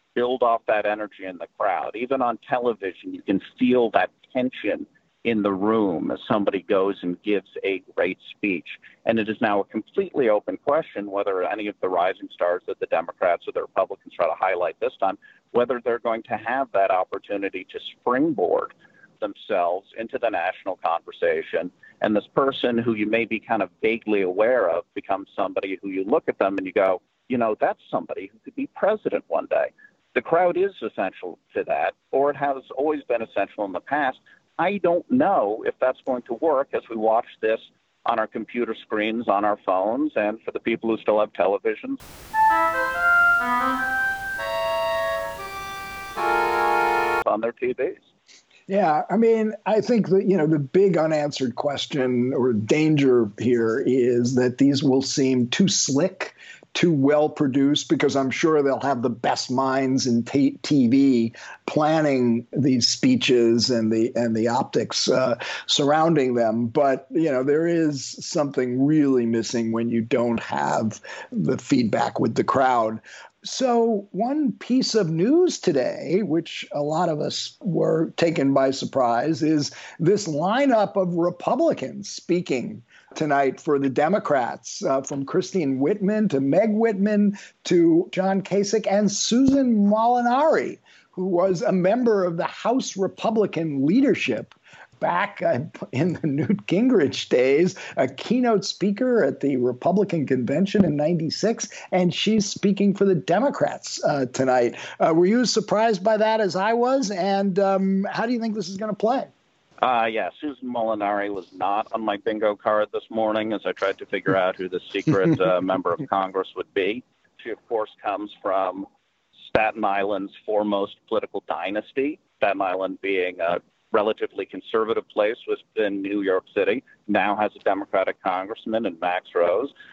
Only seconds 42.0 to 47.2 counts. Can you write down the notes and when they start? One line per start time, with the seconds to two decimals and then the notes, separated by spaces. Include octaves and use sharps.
42.34 A5
42.50 E4
42.74 C5
42.95 F5
43.40 B3
43.60 C4
43.79 G5
44.39 C#5 E5 A#5
45.39 G4 D6
46.16 G#3 F4 F#4 A4 A#4 G#5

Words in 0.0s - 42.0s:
build off that energy in the crowd. Even on television, you can feel that tension in the room as somebody goes and gives a great speech. And it is now a completely open question whether any of the rising stars that the Democrats or the Republicans try to highlight this time, whether they're going to have that opportunity to springboard themselves into the national conversation. And this person who you may be kind of vaguely aware of becomes somebody who you look at them and you go, you know, that's somebody who could be president one day. The crowd is essential to that, or it has always been essential in the past. I don't know if that's going to work as we watch this on our computer screens, on our phones, and for the people who still have televisions